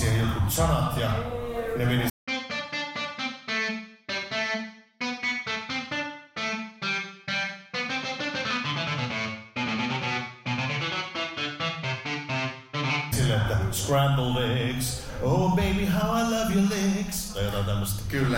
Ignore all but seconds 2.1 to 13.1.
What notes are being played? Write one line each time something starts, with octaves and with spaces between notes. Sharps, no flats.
C4
D4
D4
D4
C4
A3
G3
A3
B3
B3
A3
C4
D4
A3
G3
G3
B3
C4
C4
D4
C4
A3
B3
D3
E3
D3
B2
A2
B2
A2
B2
C3
B2
B2
C3
D3
E3
F#3
E3
D3
E3
C3
D3
C3
D3
C3
D3